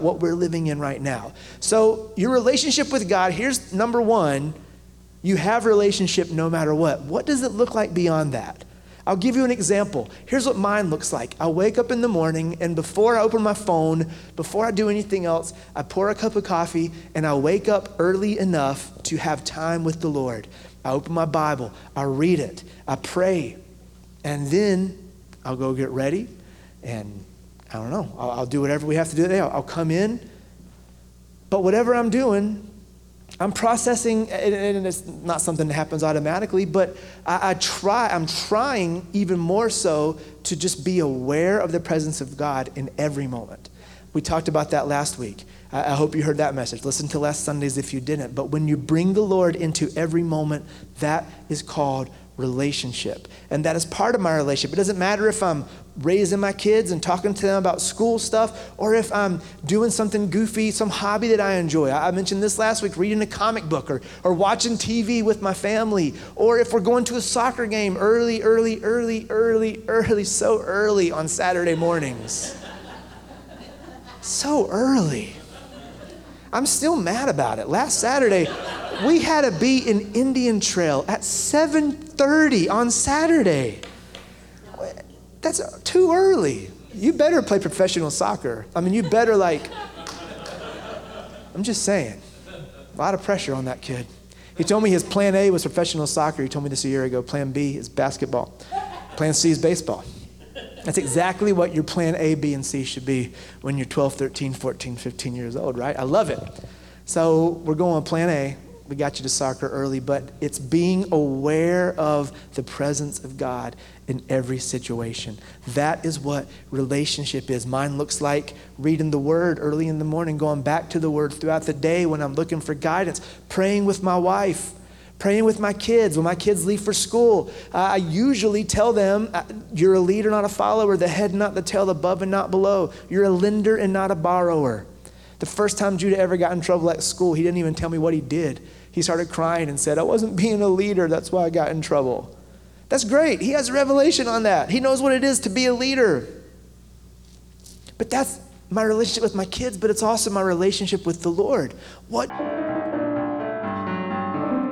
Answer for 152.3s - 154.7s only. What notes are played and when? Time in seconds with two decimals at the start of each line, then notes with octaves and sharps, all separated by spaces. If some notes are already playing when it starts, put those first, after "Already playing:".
Already playing: C2
152.39 D4
152.45 A3
152.57 D#4
152.68 C2
152.75 D#4
152.93 A#2 D4
153.16 C2
153.40 A3
153.63 G2
153.87 F#3
154.10 G2
154.34 D3 D#4
154.42 D4
154.51 C4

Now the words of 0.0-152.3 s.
what we're living in right now. So, your relationship with God, here's number one you have relationship no matter what. What does it look like beyond that? I'll give you an example. Here's what mine looks like. I wake up in the morning, and before I open my phone, before I do anything else, I pour a cup of coffee and I wake up early enough to have time with the Lord. I open my Bible, I read it, I pray, and then I'll go get ready, and I don't know, I'll, I'll do whatever we have to do today. I'll, I'll come in, but whatever I'm doing, I'm processing, and it's not something that happens automatically, but I, I, try, I'm trying even more so to just be aware of the presence of God in every moment. We talked about that last week. I, hope you heard that message. Listen to last Sundays if you didn't. But when you bring the Lord into every moment, that is called relationship. And that is part of my relationship. It doesn't matter if I'm raising my kids and talking to them about school stuff or if I'm doing something goofy, some hobby that I enjoy. I mentioned this last week reading a comic book or, or watching TV with my family or if we're going to a soccer game early, early, early, early, early, so early on Saturday mornings. so early. I'm still mad about it. Last Saturday, we had to be in Indian Trail at 7:30 on Saturday. That's too early. You better play professional soccer. I mean, you better like I'm just saying. A lot of pressure on that kid. He told me his plan A was professional soccer. He told me this a year ago. Plan B is basketball. Plan C is baseball. That's exactly what your plan A, B, and C should be when you're 12, 13, 14, 15 years old, right? I love it. So we're going plan A. We got you to soccer early, but it's being aware of the presence of God in every situation. That is what relationship is. Mine looks like reading the Word early in the morning, going back to the Word throughout the day when I'm looking for guidance, praying with my wife praying with my kids when my kids leave for school uh, i usually tell them uh, you're a leader not a follower the head not the tail above and not below. You're a lender and not a borrower. The first time judah ever got in trouble at school he didn't even tell me what he did. He started crying and said i wasn't being a leader that's why i got in trouble. That's great. He has a revelation on that. He knows what it is to be a leader. But that's my relationship with my kids, but it's also my relationship with the Lord. What